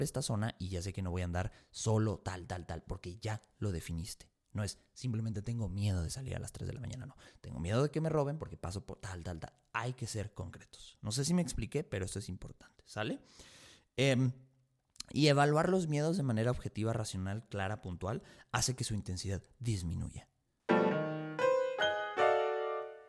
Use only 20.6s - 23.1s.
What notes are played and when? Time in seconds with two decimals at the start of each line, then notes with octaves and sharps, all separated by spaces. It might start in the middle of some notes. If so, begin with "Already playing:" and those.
20.69 B2 F3 G3 A3
20.91 D#3
21.39 B4 C5
21.79 G#4 D#5 F#6 G7
22.17 F#4 A4 D5 D#5 F5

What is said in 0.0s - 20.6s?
esta zona y ya sé que no voy a andar solo tal, tal, tal, porque ya lo definiste. No es simplemente tengo miedo de salir a las 3 de la mañana, no. Tengo miedo de que me roben porque paso por tal, tal, tal. Hay que ser concretos. No sé si me expliqué, pero esto es importante, ¿sale? Eh, y evaluar los miedos de manera objetiva, racional, clara, puntual, hace que su intensidad disminuya.